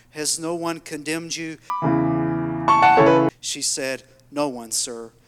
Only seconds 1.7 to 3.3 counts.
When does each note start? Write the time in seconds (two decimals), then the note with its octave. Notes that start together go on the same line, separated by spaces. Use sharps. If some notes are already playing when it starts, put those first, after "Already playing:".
Already playing: B5 D6
1.82 E2 C#3 E3
2.68 A5 C#6
2.82 F#5 A5
2.97 C#3 E3 A3 C#4 E4 A4 C#5
3.06 B4